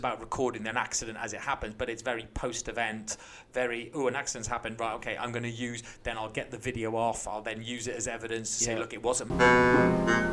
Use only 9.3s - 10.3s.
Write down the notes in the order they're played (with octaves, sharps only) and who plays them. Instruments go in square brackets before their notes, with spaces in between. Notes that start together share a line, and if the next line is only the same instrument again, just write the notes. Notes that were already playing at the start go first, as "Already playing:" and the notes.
Already playing: [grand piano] C#2 C3 F3
[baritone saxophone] B2
[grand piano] C3 F3 G#3 C4
[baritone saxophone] A#2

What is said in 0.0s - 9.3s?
about recording an accident as it happens. But it's very post event, very oh, an accident's happened, right? Okay, I'm going to use. Then I'll get the video off. I'll then use it as evidence to say, look, it wasn't